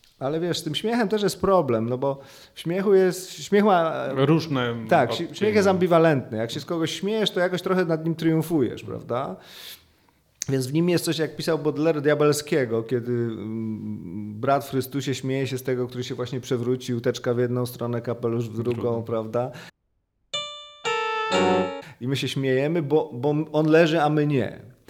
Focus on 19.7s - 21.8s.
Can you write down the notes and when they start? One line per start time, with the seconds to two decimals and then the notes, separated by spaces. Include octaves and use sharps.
20.34 D5
20.85 A4 A#4
21.32 G2 F#3 C#4 A#4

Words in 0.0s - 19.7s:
Ale wiesz, z tym śmiechem też jest problem, no bo w śmiechu jest, śmiech ma... Różne... Tak, śmiech jest ambiwalentny. Jak się z kogoś śmiejesz, to jakoś trochę nad nim triumfujesz, prawda? Więc w nim jest coś, jak pisał Baudelaire Diabelskiego, kiedy mm, brat w Chrystusie śmieje się z tego, który się właśnie przewrócił, teczka w jedną stronę, kapelusz w drugą, prawda?